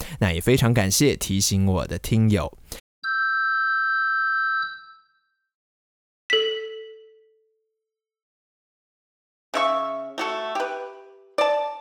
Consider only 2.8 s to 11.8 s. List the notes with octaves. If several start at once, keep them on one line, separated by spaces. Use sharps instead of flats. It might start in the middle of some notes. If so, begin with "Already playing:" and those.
E6 G6
A4 B6
C#3 E5 C#6
A3 F#4 A4
G4 B4
D5 A5